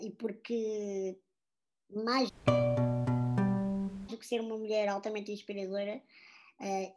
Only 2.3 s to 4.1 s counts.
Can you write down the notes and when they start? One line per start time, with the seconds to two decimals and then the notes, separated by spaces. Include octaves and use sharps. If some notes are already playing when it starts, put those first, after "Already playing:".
2.47 B2 D5
2.77 B2
3.07 B2
3.38 G3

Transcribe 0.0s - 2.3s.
e porque mais